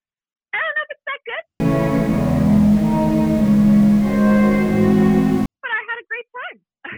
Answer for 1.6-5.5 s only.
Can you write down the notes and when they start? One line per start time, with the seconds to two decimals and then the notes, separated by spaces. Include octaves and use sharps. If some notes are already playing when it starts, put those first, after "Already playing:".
Already playing: C#3 E3 A3 C#4
2.06 E2 C#3 G#3
2.71 E2 D#3 A3 D#4
3.36 C#3 E3 G#3 C#4
4.01 D#3 G#3 C#4 F#4 C5
4.66 A2 E3 G#3 C4 F#4